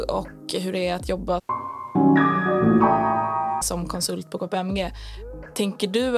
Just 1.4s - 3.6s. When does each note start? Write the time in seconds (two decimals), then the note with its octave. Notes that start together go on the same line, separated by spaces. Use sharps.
1.49 C6 C#6
1.95 D#3 F#3 G3 C#4
2.16 D6 D#6 G#6 A#6
2.45 F#4 D5
2.60 A#1 A2 E3 F4 F#4
2.80 E5 G5 A#5 B5 C#6 D#6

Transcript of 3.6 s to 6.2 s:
som konsult på KPMG, tänker du